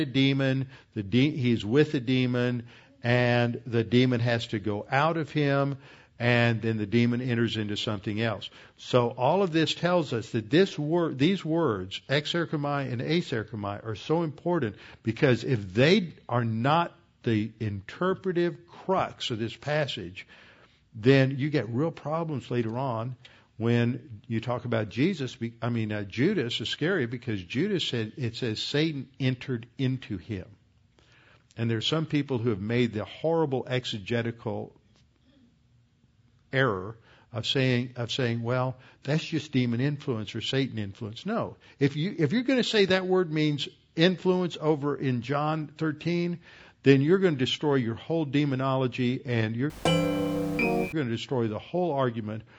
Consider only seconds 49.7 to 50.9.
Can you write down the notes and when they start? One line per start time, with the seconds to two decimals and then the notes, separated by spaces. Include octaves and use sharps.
49.85 G2 E3 C5 G5 F#7
50.59 D#3 F#3 A#3 D7 D#7